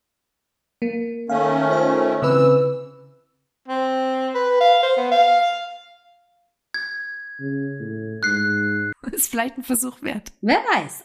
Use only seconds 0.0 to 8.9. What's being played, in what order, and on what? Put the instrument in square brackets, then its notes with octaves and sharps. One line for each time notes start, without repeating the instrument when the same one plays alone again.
[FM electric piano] A#3
[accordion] D#3 A3 C#4 [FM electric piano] F5
[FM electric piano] F4 C5 E5
[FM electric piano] C#3 C4 B4 [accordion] E3 E6
[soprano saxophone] C4
B4
F5
C5
B3
F5
[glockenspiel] G#6
[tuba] C#3
A2
[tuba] G#2 [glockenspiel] F#6 C7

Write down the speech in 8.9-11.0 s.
Ist vielleicht ein Versuch wert. Wer weiß.